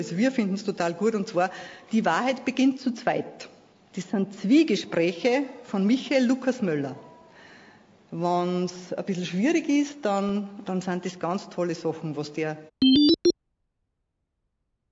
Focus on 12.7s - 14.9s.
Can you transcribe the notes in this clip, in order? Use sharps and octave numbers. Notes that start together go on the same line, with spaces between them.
C4
D4
E4
F4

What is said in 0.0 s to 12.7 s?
Also wir finden es total gut und zwar Die Wahrheit beginnt zu zweit. Das sind Zwiegespräche von Michael Lukas Möller. Wenn es ein bisschen schwierig ist, dann, dann sind das ganz tolle Sachen, was der